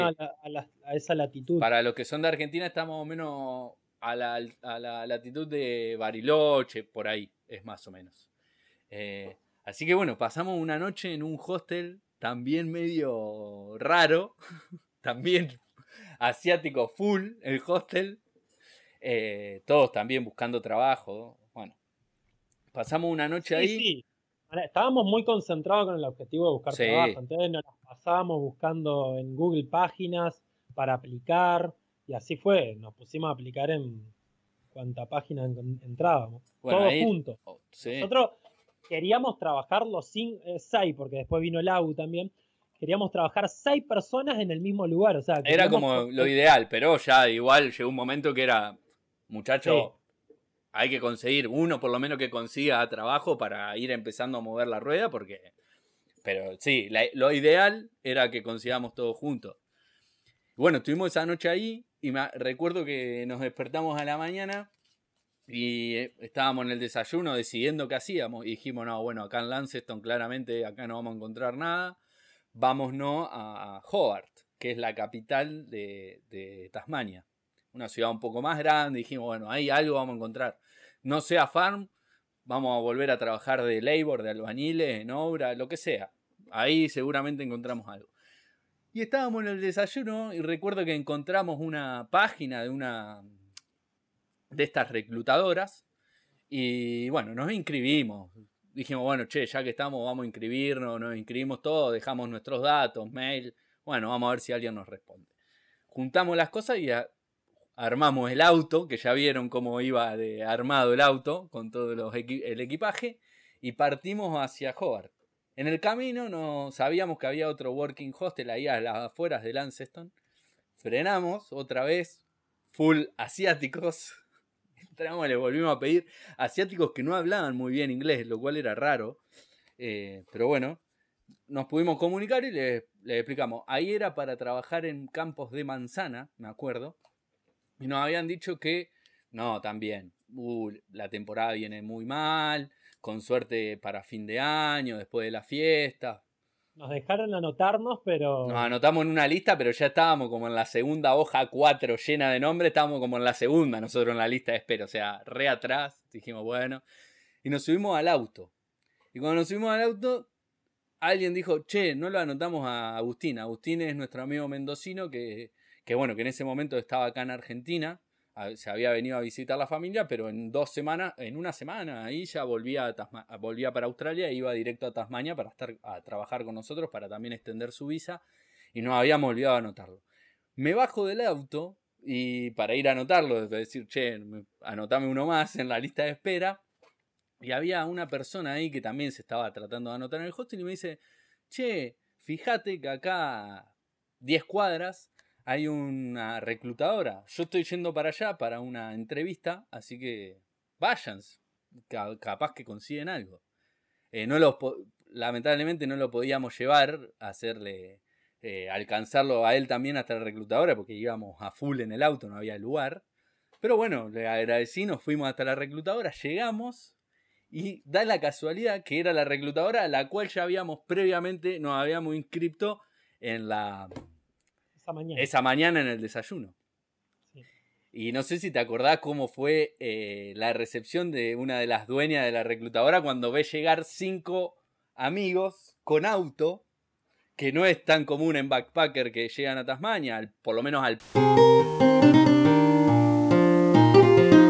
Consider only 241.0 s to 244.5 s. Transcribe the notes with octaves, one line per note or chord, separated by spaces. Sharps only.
C3 G#4
A#4
D#3
C4
C3 D4
D#4
D4
D#3
A#2
F3
A#2 D#4
G4
F4
F3
D#4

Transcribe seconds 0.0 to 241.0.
a, esa latitud. Para los que son de Argentina, está más o menos a la, latitud de Bariloche, por ahí es más o menos. Eh, así que bueno, pasamos una noche en un hostel también medio raro, también asiático full el hostel, eh, todos también buscando trabajo. Bueno, pasamos una noche ahí. Sí. Estábamos muy concentrados con el objetivo de buscar trabajo, entonces nos pasábamos buscando en Google páginas para aplicar y así fue, nos pusimos a aplicar en cuanta página entrábamos. todos juntos. Oh, Nosotros queríamos trabajar los eh, seis, porque después vino el AU también. Queríamos trabajar seis personas en el mismo lugar. O sea, era como lo ideal, pero ya igual llegó un momento que era, muchacho, hay que conseguir uno por lo menos que consiga trabajo para ir empezando a mover la rueda, porque... Pero sí, lo ideal era que consigamos todos juntos. Bueno, estuvimos esa noche ahí y me, recuerdo que nos despertamos a la mañana y eh, estábamos en el desayuno decidiendo qué hacíamos. Dijimos, no, bueno, acá en Launceston claramente acá no vamos a encontrar nada. Vámonos a, Hobart, que es la capital de, Tasmania. Una ciudad un poco más grande. Dijimos, bueno, ahí algo vamos a encontrar. No sea farm, vamos a volver a trabajar de labor, de albañiles, en obra, lo que sea. Ahí seguramente encontramos algo. Y estábamos en el desayuno y recuerdo que encontramos una página de una de estas reclutadoras. Y bueno, nos inscribimos. Dijimos, bueno, che, ya que estamos, vamos a inscribirnos, nos inscribimos todos, dejamos nuestros datos, mail. Bueno, vamos a ver si alguien nos responde. Juntamos las cosas y armamos el auto, que ya vieron cómo iba armado el auto con todo el equipaje, y partimos hacia Hobart. En el camino no sabíamos que había otro working hostel ahí a las afueras de Launceston. Frenamos otra vez, full asiáticos. Entramos, le volvimos a pedir asiáticos que no hablaban muy bien inglés, lo cual era raro. Eh, pero bueno, nos pudimos comunicar y le, le, explicamos. Ahí era para trabajar en campos de manzana, me acuerdo. Y nos habían dicho que, no, también, uh, la temporada viene muy mal, con suerte para fin de año, después de la fiesta. Nos dejaron anotarnos, pero... Nos anotamos en una lista, pero ya estábamos como en la segunda hoja 4 llena de nombres, estábamos como en la segunda nosotros en la lista de espera, o sea, re atrás, dijimos, bueno, y nos subimos al auto. Y cuando nos subimos al auto, alguien dijo, che, no lo anotamos a Agustín. Agustín es nuestro amigo mendocino que, que bueno, que en ese momento estaba acá en Argentina se había venido a visitar la familia, pero en dos semanas, en una semana, ahí ya volvía, a volvía para Australia e iba directo a Tasmania para estar a trabajar con nosotros, para también extender su visa, y nos habíamos olvidado anotarlo. Me bajo del auto y para ir a anotarlo, decir, che, anotame uno más en la lista de espera, y había una persona ahí que también se estaba tratando de anotar en el hostel y me dice, che, fíjate que acá 10 cuadras hay una reclutadora. Yo estoy yendo para allá para una entrevista, así que vayan. Capaz que consiguen algo. Eh, no lamentablemente no lo podíamos llevar hacerle eh, alcanzarlo a él también hasta la reclutadora porque íbamos a full en el auto, no había lugar. Pero bueno, le agradecí, nos fuimos hasta la reclutadora, llegamos y da la casualidad que era la reclutadora a la cual ya habíamos previamente, nos habíamos inscrito en la, esa mañana. en el desayuno. Y no sé si te acordás cómo fue eh, la recepción de una de las dueñas de la reclutadora cuando ve llegar cinco amigos con auto, que no es tan común en backpacker que llegan a Tasmania, por lo menos al